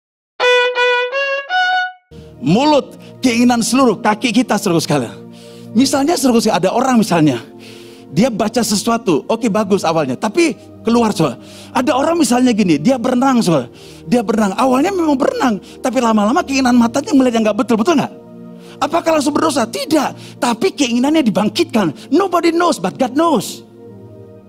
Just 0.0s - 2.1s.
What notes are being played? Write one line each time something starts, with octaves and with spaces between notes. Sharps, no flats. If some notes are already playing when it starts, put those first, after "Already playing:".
B4
B4
C#5
F#5